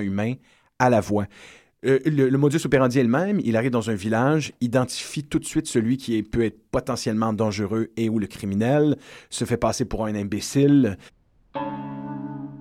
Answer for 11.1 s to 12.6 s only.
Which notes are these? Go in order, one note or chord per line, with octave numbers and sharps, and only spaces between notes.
C#3 G#3 D4 C#5 A5 B5